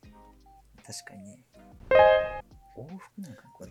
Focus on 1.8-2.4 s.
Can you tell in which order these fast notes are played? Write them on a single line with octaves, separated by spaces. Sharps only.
C5 D#5 G#5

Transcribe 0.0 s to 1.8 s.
確かにね。